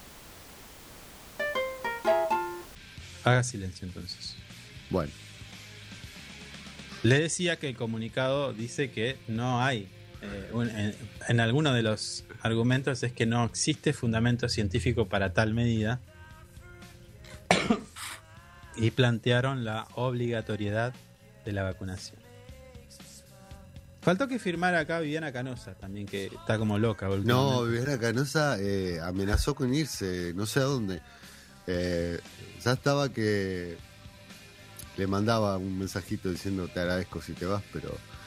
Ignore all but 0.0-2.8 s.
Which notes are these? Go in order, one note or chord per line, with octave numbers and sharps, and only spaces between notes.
D5
C5
A#4
F4 G#4 E5 A#5
F4 A5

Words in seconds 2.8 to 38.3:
haga silencio entonces. Bueno, Le decía que el comunicado dice que no hay eh, un- en, en alguno de los argumentos es que no existe fundamento científico para tal medida y plantearon la obligatoriedad de la vacunación. Faltó que firmara acá Viviana Canosa también, que está como loca. No. Viviana Canosa eh, amenazó con irse, no sé a dónde. Eh, ya estaba que le mandaba un mensajito diciendo te agradezco si te vas, pero